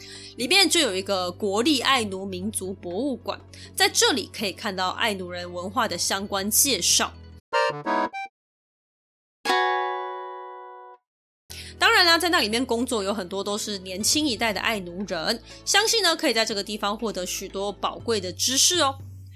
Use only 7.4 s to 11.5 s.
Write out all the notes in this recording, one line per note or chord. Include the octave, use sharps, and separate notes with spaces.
A#4 C5 D5 A#5 C6 F6
D3
G#3 B3 D#4 E4 C#5
G5
F#4 B4 C#5 G#5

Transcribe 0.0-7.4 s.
里面就有一个国立爱奴民族博物馆，在这里可以看到爱奴人文化的相关介绍。